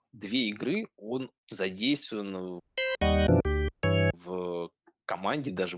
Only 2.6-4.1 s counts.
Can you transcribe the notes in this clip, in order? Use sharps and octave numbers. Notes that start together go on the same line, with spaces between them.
C5 B5 C6
D#2 G3 D#5 F#5 C#6
F#2 B2 E3 F3 D4
D2 G4
G2 E3 C#5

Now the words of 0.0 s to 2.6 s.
две игры он задействован